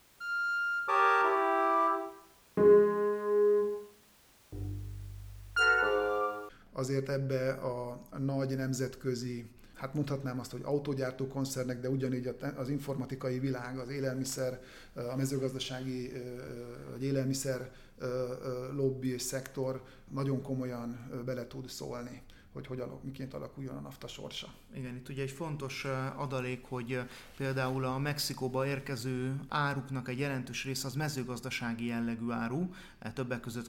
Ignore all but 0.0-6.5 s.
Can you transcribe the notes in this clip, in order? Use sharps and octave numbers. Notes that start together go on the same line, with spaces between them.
F6
G4 A#4 C#5 A5 D6 D#6
E4 G4
G#3
G1
F#4 A4 B4 F6
G#2 D6